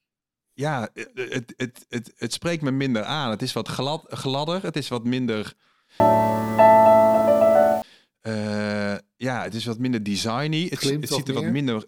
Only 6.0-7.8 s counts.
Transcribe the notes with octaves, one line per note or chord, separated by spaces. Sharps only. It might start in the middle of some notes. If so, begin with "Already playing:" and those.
Already playing: A2 F#3 A3 D4 D5 E5 A5
E5 A5
E5
E5
D5
E5
D5 F#5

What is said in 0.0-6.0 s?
ja, het, het, het, het spreekt me minder aan. Het is wat glad, gladder. Het is wat minder.